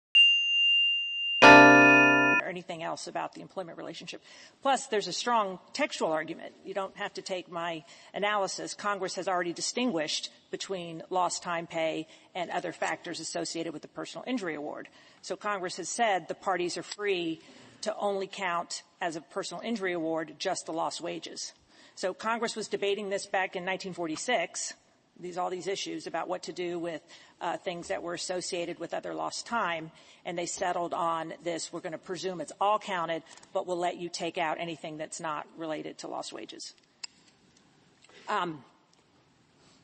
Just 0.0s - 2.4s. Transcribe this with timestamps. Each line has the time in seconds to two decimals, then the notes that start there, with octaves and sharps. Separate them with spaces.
0.15 F7
1.42 C3 A#3 D4 B5 F6 A6 D#7